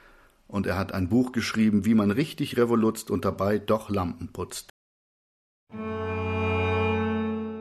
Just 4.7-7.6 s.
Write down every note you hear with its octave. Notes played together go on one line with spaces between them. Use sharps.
F#2 A3